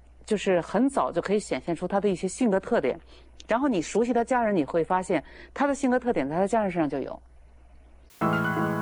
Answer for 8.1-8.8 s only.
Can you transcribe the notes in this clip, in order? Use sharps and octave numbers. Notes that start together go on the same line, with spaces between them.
A2 E3 G#3 E6
F6
F#6
A2 E3 G#3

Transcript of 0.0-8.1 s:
就是很早就可以显现出他的一些性格特点，然后你熟悉他家人，你会发现他的性格特点在他家人身上就有。